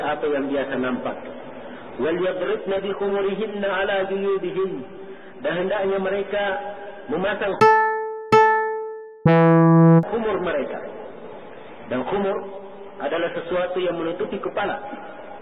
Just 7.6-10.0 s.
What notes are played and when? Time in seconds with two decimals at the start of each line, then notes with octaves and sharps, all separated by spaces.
7.61 A4
8.32 A4
9.26 E3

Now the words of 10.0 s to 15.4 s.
khumur mereka. Dan khumur adalah sesuatu yang menutupi kepala.